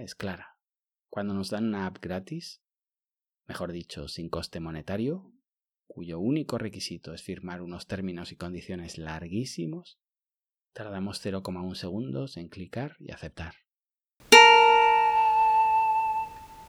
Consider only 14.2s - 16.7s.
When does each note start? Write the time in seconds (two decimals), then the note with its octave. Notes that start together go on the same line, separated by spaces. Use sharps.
14.32 A#4 A5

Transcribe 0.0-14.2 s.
es clara. Cuando nos dan una app gratis, mejor dicho, sin coste monetario, cuyo único requisito es firmar unos términos y condiciones larguísimos, tardamos 0,1 segundos en clicar y aceptar.